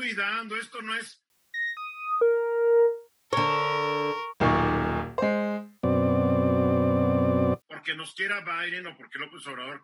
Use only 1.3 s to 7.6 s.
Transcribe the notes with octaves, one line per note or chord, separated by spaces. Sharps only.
A#6
D#6
A#4
D3 A#4 C#5 C#6
D#1 B1 A#2 D#4 C#6
G#3 C5
F#2 B2 C4 D5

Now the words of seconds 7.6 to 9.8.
porque nos quiera Biden o porque López Obrador